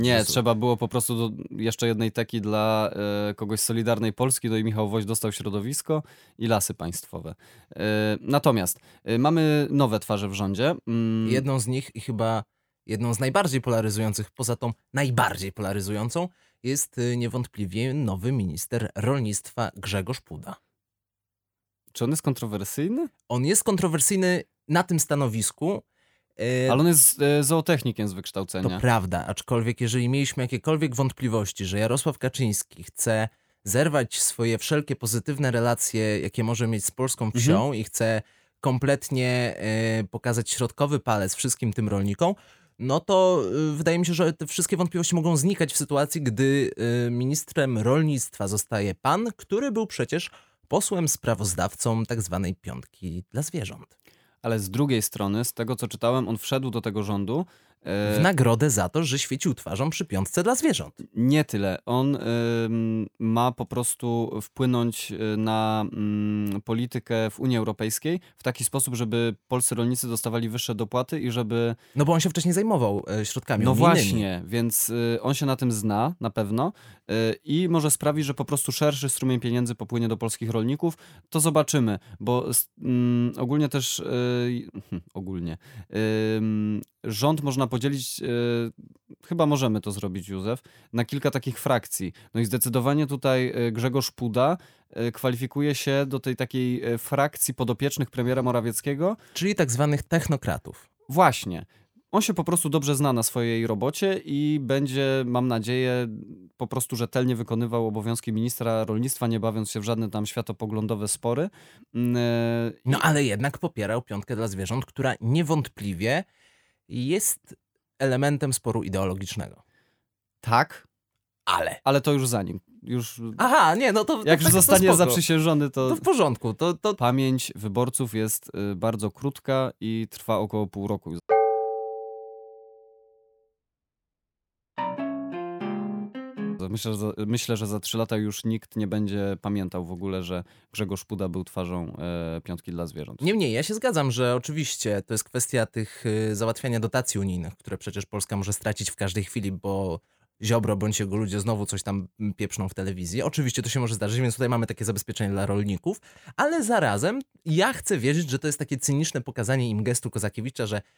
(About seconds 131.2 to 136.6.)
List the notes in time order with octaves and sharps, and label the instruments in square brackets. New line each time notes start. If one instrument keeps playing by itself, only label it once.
[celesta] A4 C#5 G5
[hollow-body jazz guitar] B1 C3 D5 A#5 B5
C2 C#4 E5
F3 F4
C#2 A#2 C#3 G#3 F4 G4
C4
E2 C#3 G#3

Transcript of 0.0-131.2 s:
Nie, że- trzeba było po prostu do, jeszcze jednej teki dla e, kogoś z Solidarnej Polski, no i Michał Woś dostał środowisko i lasy państwowe. E, natomiast e, mamy nowe twarze w rządzie. Mm, Jedną z nich i chyba jedną z najbardziej polaryzujących, poza tą najbardziej polaryzującą, jest y, niewątpliwie nowy minister rolnictwa Grzegorz Puda. Czy on jest kontrowersyjny? On jest kontrowersyjny na tym stanowisku, y, Ale on jest e, zootechnikiem z wykształcenia. To prawda, aczkolwiek jeżeli mieliśmy jakiekolwiek wątpliwości, że Jarosław Kaczyński chce zerwać swoje wszelkie pozytywne relacje, jakie może mieć z polską wsią i chce kompletnie e, pokazać środkowy palec wszystkim tym rolnikom, no to wydaje mi się, że te wszystkie wątpliwości mogą znikać w sytuacji, gdy ministrem rolnictwa zostaje pan, który był przecież posłem sprawozdawcą tak zwanej piątki dla zwierząt. Ale z drugiej strony, z tego co czytałem, on wszedł do tego rządu. E, W nagrodę za to, że świecił twarzą przy piątce dla zwierząt. Nie tyle. On ym, ma po prostu wpłynąć y, na ym, politykę w Unii Europejskiej w taki sposób, żeby polscy rolnicy dostawali wyższe dopłaty i żeby. No bo on się wcześniej zajmował e, środkami No unijnymi. właśnie, więc y, on się na tym zna na pewno y, i może sprawić, że po prostu szerszy strumień pieniędzy popłynie do polskich rolników. To zobaczymy, bo ym, ogólnie też. Y, ogólnie. Rząd można podzielić. Y, chyba możemy to zrobić, Józef, na kilka takich frakcji. No i zdecydowanie tutaj y, Grzegorz Puda y, kwalifikuje się do tej takiej frakcji podopiecznych premiera Morawieckiego. Czyli tak zwanych technokratów. Właśnie. On się po prostu dobrze zna na swojej robocie i będzie, mam nadzieję, po prostu rzetelnie wykonywał obowiązki ministra rolnictwa, nie bawiąc się w żadne tam światopoglądowe spory. Mm, e, No ale jednak popierał piątkę dla zwierząt, która niewątpliwie jest elementem sporu ideologicznego. Tak, Ale. ale to już za nim. Już, Aha, nie, no to. jak to, już to zostanie spoko. zaprzysiężony, to, To w porządku. To, to, pamięć wyborców jest y, bardzo krótka i trwa około pół roku.